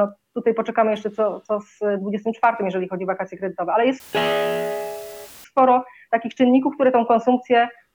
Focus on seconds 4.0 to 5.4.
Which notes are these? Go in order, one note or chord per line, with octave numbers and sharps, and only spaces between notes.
G#4 D5 E5 G#5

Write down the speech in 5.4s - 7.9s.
sporo takich czynników, które tą konsumpcję